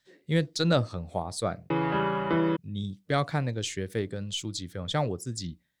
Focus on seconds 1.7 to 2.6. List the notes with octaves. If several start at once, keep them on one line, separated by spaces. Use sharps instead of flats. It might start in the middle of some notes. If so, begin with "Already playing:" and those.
Already playing: C#3 E3 G#4
G3
E3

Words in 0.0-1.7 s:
因为真的很划算。